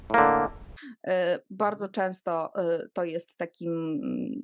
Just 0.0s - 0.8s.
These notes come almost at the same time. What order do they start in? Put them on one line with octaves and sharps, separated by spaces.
A2 A#3 D3